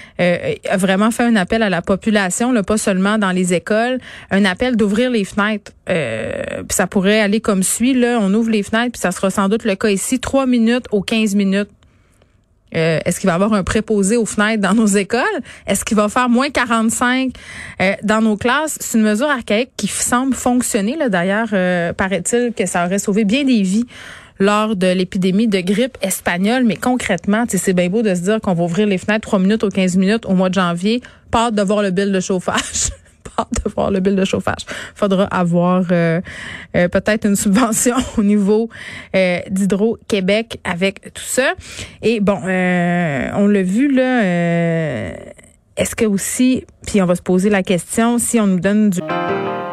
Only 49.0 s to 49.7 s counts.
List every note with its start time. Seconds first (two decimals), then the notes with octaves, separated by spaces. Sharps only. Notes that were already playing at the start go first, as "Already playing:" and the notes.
Already playing: D#3 D#4
49.09 F3 C4 F4
49.28 A#2 G3 G4
49.47 F3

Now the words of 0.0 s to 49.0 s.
euh, a vraiment fait un appel à la population, là, pas seulement dans les écoles, un appel d'ouvrir les fenêtres. Euh, puis ça pourrait aller comme suit. Là, on ouvre les fenêtres, puis ça sera sans doute le cas ici, trois minutes aux 15 minutes. Euh, Est-ce qu'il va y avoir un préposé aux fenêtres dans nos écoles? Est-ce qu'il va faire moins 45 euh, dans nos classes? C'est une mesure archaïque qui semble fonctionner. D'ailleurs, euh, paraît-il que ça aurait sauvé bien des vies lors de l'épidémie de grippe espagnole. Mais concrètement, c'est bien beau de se dire qu'on va ouvrir les fenêtres 3 minutes aux 15 minutes au mois de janvier. Pas de voir le bill de chauffage. De voir le bill de chauffage. Faudra avoir euh, euh, peut-être une subvention au niveau euh, d'Hydro-Québec avec tout ça. Et bon, euh, on l'a vu là. euh, est-ce que aussi, puis on va se poser la question, si on nous donne du